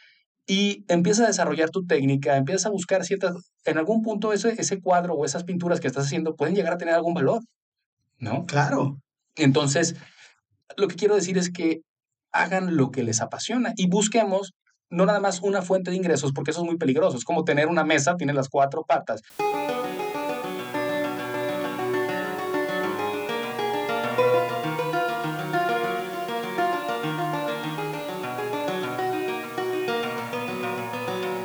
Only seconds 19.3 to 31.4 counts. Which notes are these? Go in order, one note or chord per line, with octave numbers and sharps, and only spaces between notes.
G#4
D4
B3
F#3
G#4
D4
B3
F#3
B2
D4
F#3
B2
B2
D4
F#3
B2
F#4
D4
F#3
G#2
F#4
D4
F#3
G#2
G#4
D4
A#3
B2
G#4
D4
A#3
B2
B4
F4
A#3
D#3
B4
F4
A#3
D#3
F#3
F4
A#3
F#3
F#3
F4
A#3
F#3
F4
D4
A#3
D#3
F4
D4
A#3
D#3
G#4
D4
F#3
B2
G#4
D4
F#3
B2
F#4
D#4
A#3
B2
F#4
D#4
A#3
B2
A#2
B3
F#3
A#2
A#2
B3
F#3
A#2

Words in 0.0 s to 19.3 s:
Y empiezas a desarrollar tu técnica, empiezas a buscar ciertas... En algún punto ese, ese cuadro o esas pinturas que estás haciendo pueden llegar a tener algún valor, ¿no? Claro. Entonces, lo que quiero decir es que hagan lo que les apasiona y busquemos no nada más una fuente de ingresos, porque eso es muy peligroso. Es como tener una mesa, tiene las cuatro patas.